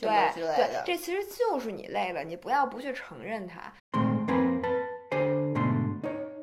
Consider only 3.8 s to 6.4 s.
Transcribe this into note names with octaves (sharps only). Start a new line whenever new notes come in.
A#2 D#3 G#3 A3 C4 C6
F2 A#3 C4 B4 G#5 B5
B4 A5
D3 G4 C5 G#5
G#2 B2 D3 A3 C6
D#4 C#5